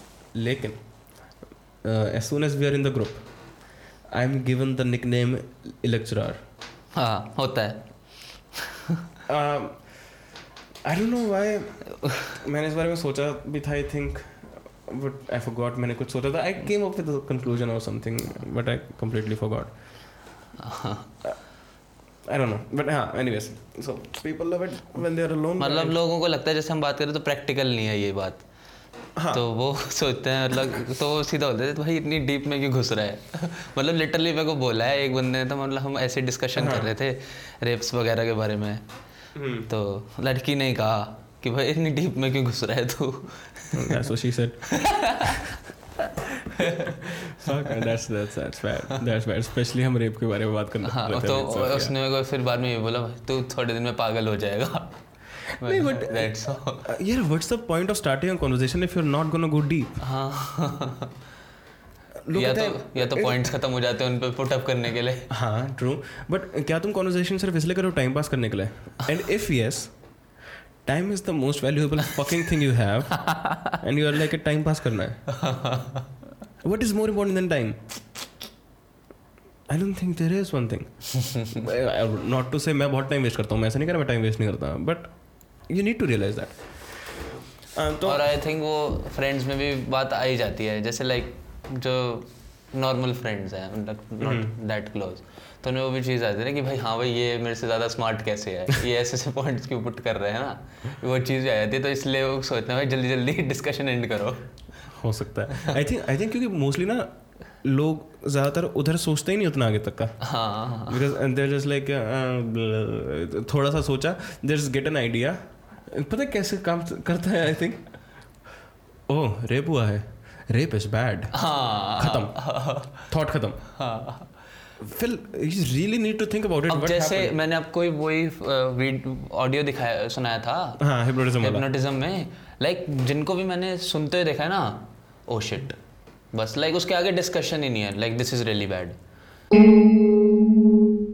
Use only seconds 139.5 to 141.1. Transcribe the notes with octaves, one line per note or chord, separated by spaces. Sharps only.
G#3 A3 G#4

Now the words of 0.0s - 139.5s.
लेकिन as soon as we are in the group I am given the nick name lecturer हाँ होता है। आई डोंट नो व्हाई मैंने इस बारे में सोचा भी था I think but I forgot मैंने कुछ सोचा था। I came up with conclusion और something but I completely forgot I don't know, but हाँ, anyways, so people love it when they are alone. मतलब लोगों को लगता है जैसे हम बात करें तो प्रैक्टिकल नहीं है ये बात। हाँ. तो वो सोचते हैं मतलब तो वो सीधा बोलते हैं भाई इतनी डीप में क्यों घुस रहा है मतलब लिटरली मेरे को बोला है एक बंदे ने तो मतलब हम ऐसे डिस्कशन हाँ. कर रहे थे रेप्स वगैरह के बारे में हम्म. तो लड़की ने कहा कि भाई इतनी डीप में क्यों घुस रहा है तू That's what she said. That's that's that's bad. That's bad. Especially हम रेप के बारे में बात करना हाँ तो. उसने मेरे को फिर बाद में ये बोला तू थोड़े दिन में पागल हो जाएगा नहीं, That's all. Uh, yeah, what's the point of starting a conversation if you're not gonna go deep? हाँ। या तो या तो पॉइंट्स खत्म हो जाते हैं उन पुट अप करने के लिए। हाँ ट्रू बट क्या तुम कॉन्वर्जेशन सिर्फ़ इसलिए करो टाइम पास करने के लिए? And if yes time is the most valuable fucking thing you have and you are like time pass करना है। Is more important than time I don't think there is one thing not to say मैं बहुत time waste करता हूँ मैं ऐसा नहीं कर रहा मैं टाइम वेस्ट नहीं करता but you need to realise that तो और आई थिंक वो फ्रेंड्स में भी बात आ ही जाती है जैसे लाइक जो नॉर्मल फ्रेंड्स हैं नॉट दैट क्लोज तो उन्हें वो भी चीज़ आती है ना कि भाई हाँ भाई ये मेरे से ज़्यादा स्मार्ट कैसे है? ये ऐसे ऐसे पॉइंट्स क्यों पुट कर रहे हैं ना? वो चीज़ आ जाती है तो इसलिए वो सोचते हैं भाई जल्दी जल्दी डिस्कशन एंड करो। हो सकता है। आई थिंक आई थिंक क्योंकि मोस्टली ना लोग ज़्यादातर उधर सोचते ही नहीं उतना आगे तक का। हाँ। बिकॉज़ देर जस्ट लाइक थोड़ा सा सोचा there is get an idea पता कैसे काम करता है आई थिंक ओह रेप हुआ है। रेप इज़ बैड हाँ। खत्म। थॉट खत्म। हाँ। फिर you really need to think about it जैसे मैंने आपको वही ऑडियो दिखाया सुनाया था। हाँ हिप्नोटिज्म हिप्नोटिज्म में। लाइक like, जिनको भी मैंने सुनते हुए देखा है ना ओ शिट बस लाइक उसके आगे डिस्कशन ही नहीं है like this is really bad